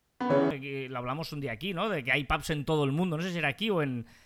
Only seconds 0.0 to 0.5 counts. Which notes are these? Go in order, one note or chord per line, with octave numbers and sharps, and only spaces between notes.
B3
C#3 E3 C#4